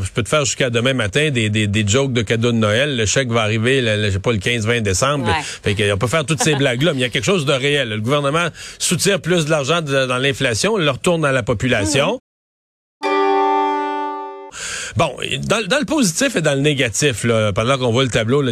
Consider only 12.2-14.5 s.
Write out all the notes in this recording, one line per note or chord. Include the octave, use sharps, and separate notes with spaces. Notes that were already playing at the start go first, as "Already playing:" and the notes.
D4 G4 C#5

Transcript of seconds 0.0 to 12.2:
je peux te faire jusqu'à demain matin des, des, des, jokes de cadeaux de Noël. Le chèque va arriver, le, je sais pas, le 15-20 décembre. Fait qu'on peut faire toutes ces blagues-là, mais il y a quelque chose de réel. Le gouvernement soutient plus de l'argent dans l'inflation, le retourne à la population.